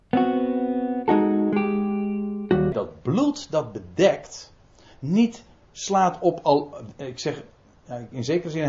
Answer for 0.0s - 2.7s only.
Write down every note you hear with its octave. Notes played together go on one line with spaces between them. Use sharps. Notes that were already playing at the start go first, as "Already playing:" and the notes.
B3 C4 F#4
G#3 D#4 F#4 A4
G#3 G4
D#2 G3 F#4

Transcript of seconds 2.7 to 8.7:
dat bloed dat bedekt niet slaat op al. Ik zeg, in zekere zin